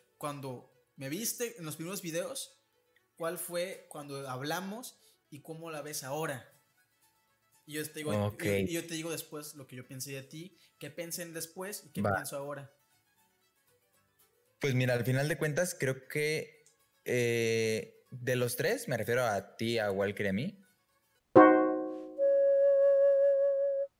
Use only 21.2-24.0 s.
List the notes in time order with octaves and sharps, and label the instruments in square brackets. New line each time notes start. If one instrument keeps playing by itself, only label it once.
[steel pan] D#4 F#4 C5
[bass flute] C#5